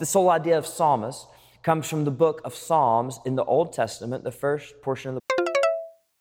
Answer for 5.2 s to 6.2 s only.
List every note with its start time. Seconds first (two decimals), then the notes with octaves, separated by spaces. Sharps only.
5.30 C5
5.38 F4
5.46 E5
5.55 C#5
5.63 E5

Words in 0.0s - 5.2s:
This whole idea of psalmist comes from the book of Psalms in the Old Testament, the first portion of the